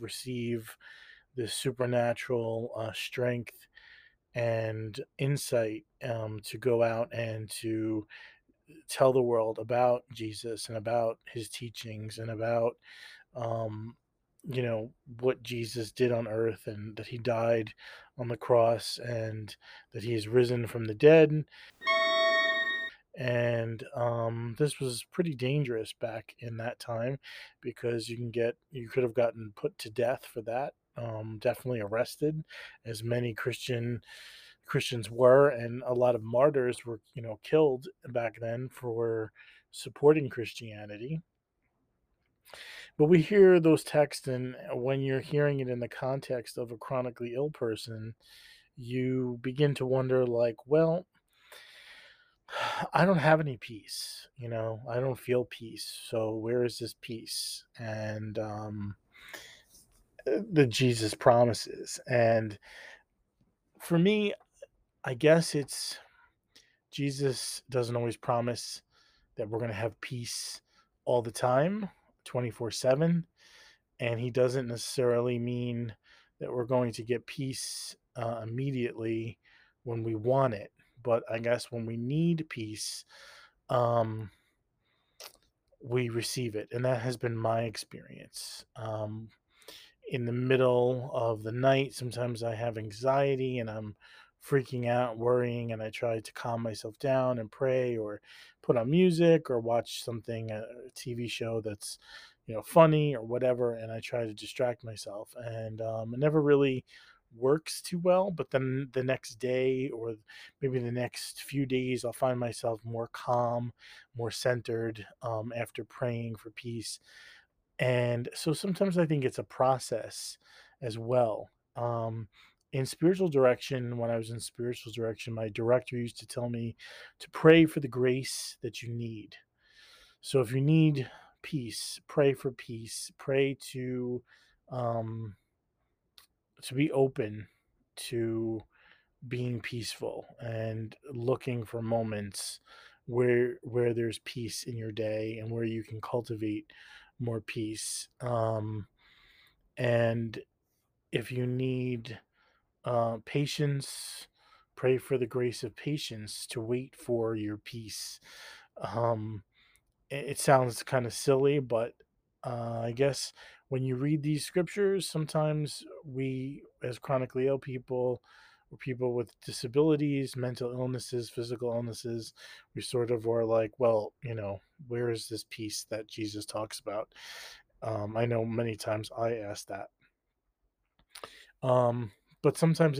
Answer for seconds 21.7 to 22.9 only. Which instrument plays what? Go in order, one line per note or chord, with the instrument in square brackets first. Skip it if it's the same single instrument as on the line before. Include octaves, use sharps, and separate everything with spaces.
[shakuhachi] E5 [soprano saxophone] C#6 [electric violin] A#6